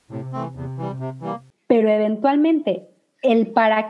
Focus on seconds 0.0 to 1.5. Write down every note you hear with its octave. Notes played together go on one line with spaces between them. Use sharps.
A2 C3
E3 A3 C4
E2 C3
E3 G3
C3
E3 G3 A#3